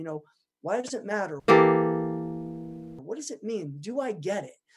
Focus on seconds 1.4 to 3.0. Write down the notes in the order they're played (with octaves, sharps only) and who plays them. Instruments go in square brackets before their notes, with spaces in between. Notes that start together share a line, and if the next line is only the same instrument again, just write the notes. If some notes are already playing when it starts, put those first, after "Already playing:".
[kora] E3 A#3 G4 A4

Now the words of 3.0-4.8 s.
What does it mean? Do I get it?